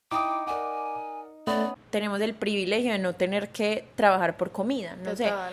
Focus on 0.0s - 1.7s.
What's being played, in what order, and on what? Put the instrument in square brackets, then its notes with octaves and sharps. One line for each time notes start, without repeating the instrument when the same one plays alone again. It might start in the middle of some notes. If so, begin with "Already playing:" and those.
[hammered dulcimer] D#4 [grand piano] E4 D#6 [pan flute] G5 [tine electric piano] D6
[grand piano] A#4 D5 F#5 [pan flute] G#5
[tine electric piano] A3 [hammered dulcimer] B3 [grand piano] C#4 C#5 [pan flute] D5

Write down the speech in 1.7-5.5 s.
tenemos el privilegio de no tener que trabajar por comida, no Total.